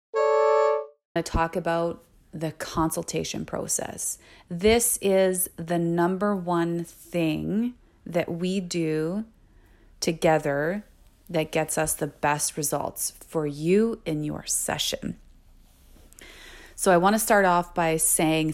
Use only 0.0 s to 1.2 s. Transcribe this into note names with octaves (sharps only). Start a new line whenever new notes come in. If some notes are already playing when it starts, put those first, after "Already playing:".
A4 C#5 D5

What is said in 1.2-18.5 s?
to talk about the consultation process. This is the number one thing that we do together that gets us the best results for you in your session. So, I want to start off by saying